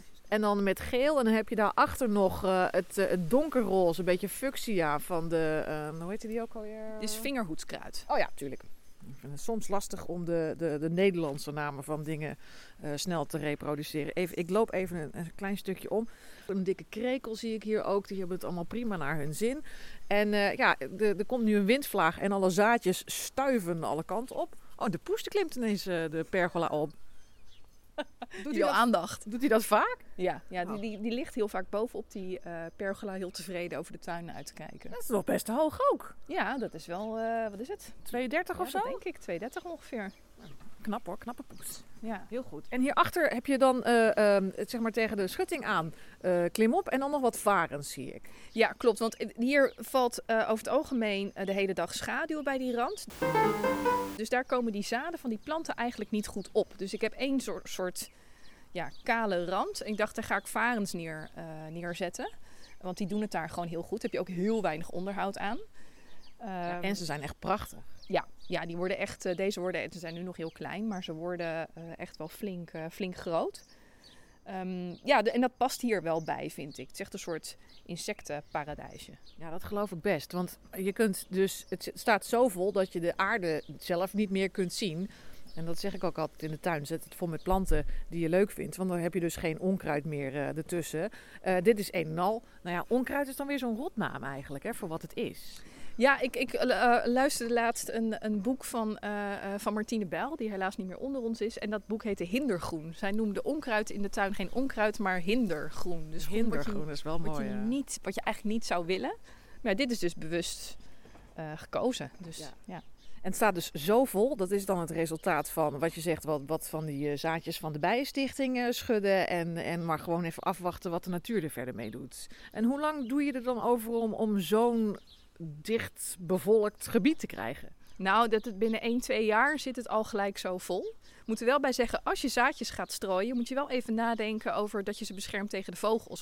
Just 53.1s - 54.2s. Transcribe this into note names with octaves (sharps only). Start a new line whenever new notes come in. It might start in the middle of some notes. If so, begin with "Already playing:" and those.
D#3 C5
A4
G#3 G#4
G2 C5
G2 B4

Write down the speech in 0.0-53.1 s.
En dan met geel. En dan heb je daarachter nog eh, het, het donkerroze, een beetje fuchsia van de... eh, hoe heet die ook alweer? Dit is vingerhoedskruid. Oh ja, tuurlijk. Ik vind het soms lastig om de, de, de Nederlandse namen van dingen eh, snel te reproduceren. Even, ik loop even een, een klein stukje om. Een dikke krekel zie ik hier ook. Die hebben het allemaal prima naar hun zin. En eh, ja, er komt nu een windvlaag en alle zaadjes stuiven alle kanten op. Oh, de poes die klimt ineens eh, de pergola op. Doet aandacht. doet hij dat vaak? Ja, ja die, Oh. die, die ligt heel vaak bovenop die eh, pergola heel tevreden over de tuin uit te kijken. Dat is nog best hoog ook. Ja, dat is wel, eh, wat is het? 32 of zo? denk ik, 230 ongeveer. Knap hoor, knappe poes. Ja. Heel goed. En hierachter heb je dan eh, ehm, zeg maar tegen de schutting aan eh, klimop en dan nog wat varens zie ik. Ja, klopt. Want hier valt over het algemeen de hele dag schaduw bij die rand.